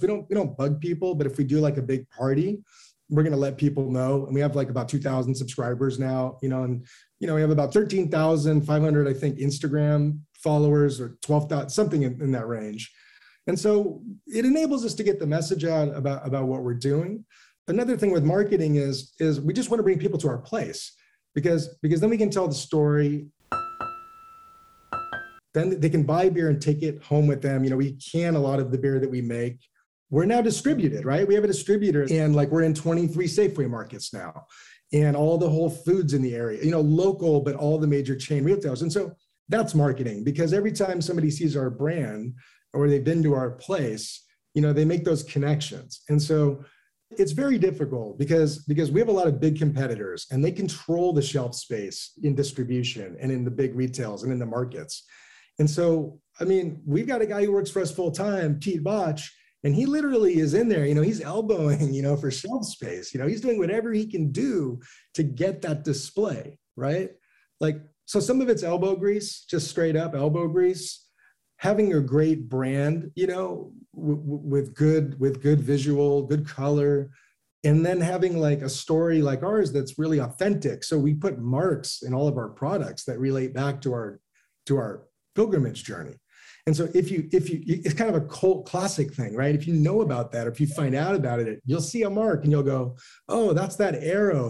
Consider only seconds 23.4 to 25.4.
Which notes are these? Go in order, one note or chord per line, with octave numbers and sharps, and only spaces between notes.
E6
E6
E6
G6